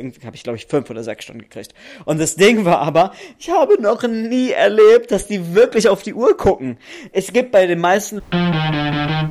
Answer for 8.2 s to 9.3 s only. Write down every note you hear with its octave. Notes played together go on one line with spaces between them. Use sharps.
F3
D#3
D3
D3
D#3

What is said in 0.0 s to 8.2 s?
irgendwie, habe ich glaube ich fünf oder sechs Stunden gekriegt. Und das Ding war aber, ich habe noch nie erlebt, dass die wirklich auf die Uhr gucken. Es gibt bei den meisten